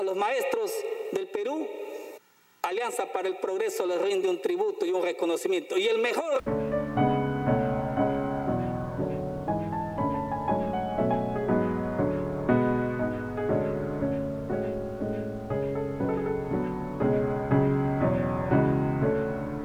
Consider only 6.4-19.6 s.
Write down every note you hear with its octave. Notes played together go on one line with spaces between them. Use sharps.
D2 D3 A3 C#4
D5
D2 C#3 G#3 B3 F#5
C#2 B2 A3 C#4
C#2 C#3 G#3 C#4 F#5
E2 B2 F#3
F#2 D3 F#3 C#4
G#2 E3 G#3 G#5
A5
F#2 D3 A3 C#4 B5
A5
G#5
G#2 F#3 A3 C#4 G#5
F#5
B2 F#3 A3 C#4 E5
G#5
G#4
G#2 F#3 B3
D2 D3 F#3 C#4
B2 G#3 B3 F#4
G#2 G#3 B3
G#4
D2 D3 G#3 C#4 F#4
F#2 D3 A3 C#4
A2 G#3 C#4 F#4
A2 G#3 C#4
F#2 C#3 G#3 C#4 G#4
A4
C#2 C#3 F#3 B4
A4
G#4
A4
D2 D3 F#3 B3
C#2 B2 G#3 C#4 G#4
C#2 C#3 F#3 G#4
E2 B2 F#3 C#4
C#2 C#3 E3 G#3 F#4
D2 D3 A3 C#4